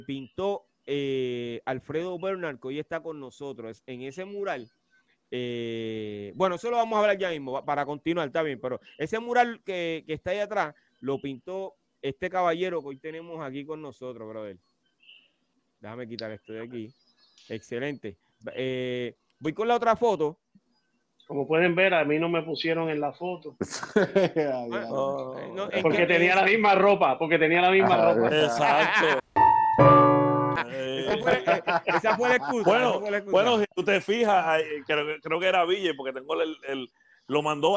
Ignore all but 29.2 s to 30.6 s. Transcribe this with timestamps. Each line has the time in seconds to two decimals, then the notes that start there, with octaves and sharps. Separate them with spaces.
29.36 A5 A#5
29.78 B2 D3 C#5 B5 D6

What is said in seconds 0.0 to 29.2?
pintó eh, Alfredo Bernard, que hoy está con nosotros. En ese mural, eh, bueno, eso lo vamos a hablar ya mismo para continuar, está bien, pero ese mural que, que está ahí atrás lo pintó este caballero que hoy tenemos aquí con nosotros, brother. Déjame quitar esto de aquí. Excelente. Eh, voy con la otra foto. Como pueden ver, a mí no me pusieron en la foto. Oh, Eh, no, Porque que- tenía la misma ropa, porque tenía la misma Ah, ropa. Exacto.